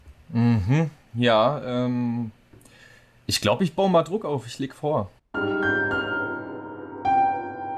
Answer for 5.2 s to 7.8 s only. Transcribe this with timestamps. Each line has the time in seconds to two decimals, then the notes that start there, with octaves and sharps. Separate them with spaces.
5.34 G#2 G3 F6
5.63 G6
5.91 F6
7.05 G5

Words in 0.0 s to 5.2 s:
Mhm. Ja, ähm. Ich glaube, ich baue mal Druck auf, ich leg vor.